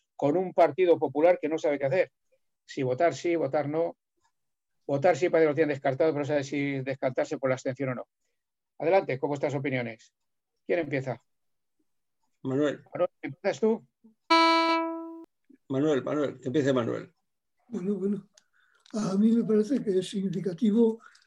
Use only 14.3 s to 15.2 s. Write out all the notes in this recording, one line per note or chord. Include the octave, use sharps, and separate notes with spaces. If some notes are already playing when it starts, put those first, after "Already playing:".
Already playing: E4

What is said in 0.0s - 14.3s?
con un partido popular que no sabe qué hacer. Si votar sí, votar no. Votar sí para que lo tienen descartado, pero no sabe si descartarse por la abstención o no. Adelante, con vuestras opiniones. ¿Quién empieza? Manuel, Manuel, ¿Empiezas tú?